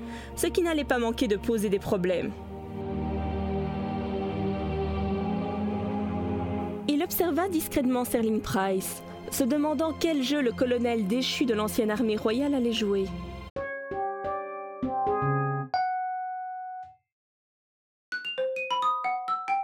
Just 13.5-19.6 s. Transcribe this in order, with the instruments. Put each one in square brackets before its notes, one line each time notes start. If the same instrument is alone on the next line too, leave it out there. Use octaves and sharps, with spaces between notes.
[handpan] C#5
G4
D5
C4
G#4
C#3
[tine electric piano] F#5
[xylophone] F#6
F7
C5
D#7
B5
D#6
F#5
E6
G5